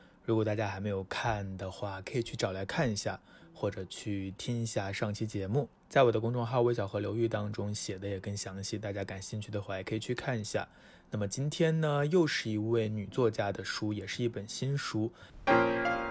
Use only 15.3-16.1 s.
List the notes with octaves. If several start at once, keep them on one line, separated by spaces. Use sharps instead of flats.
A#2 F3 A#3 C#4 G5
F5